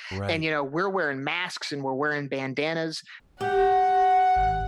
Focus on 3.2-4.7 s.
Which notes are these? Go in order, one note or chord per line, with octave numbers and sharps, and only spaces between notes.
G4 F#5
G#1